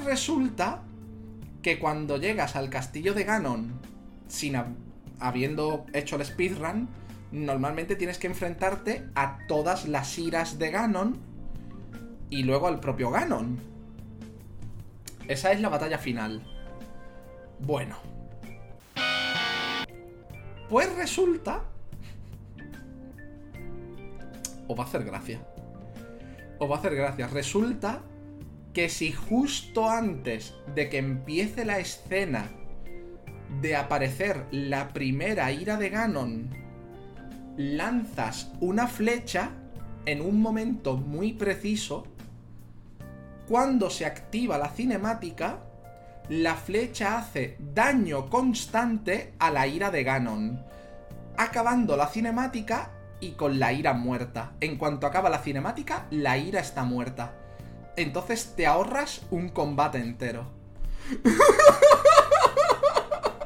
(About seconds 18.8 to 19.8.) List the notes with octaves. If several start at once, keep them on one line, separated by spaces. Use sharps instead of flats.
C4 D#5 F#5
F2 A#3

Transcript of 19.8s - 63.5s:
Pues resulta os va a hacer gracia. Os va a hacer gracia. Resulta que si justo antes de que empiece la escena de aparecer la primera ira de Ganon, lanzas una flecha en un momento muy preciso, cuando se activa la cinemática, la flecha hace daño constante a la ira de Ganon. Acabando la cinemática, y con la ira muerta. En cuanto acaba la cinemática, la ira está muerta. Entonces te ahorras un combate entero.